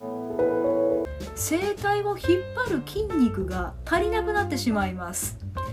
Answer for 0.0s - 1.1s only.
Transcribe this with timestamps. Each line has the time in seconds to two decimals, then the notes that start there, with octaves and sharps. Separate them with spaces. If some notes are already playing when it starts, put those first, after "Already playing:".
Already playing: A2 E3 B3
0.30 A4
0.39 A2 E3 B3 B4
0.64 C#5
0.90 B4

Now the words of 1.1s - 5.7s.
声帯を引っ張る筋肉が足りなくなってしまいます。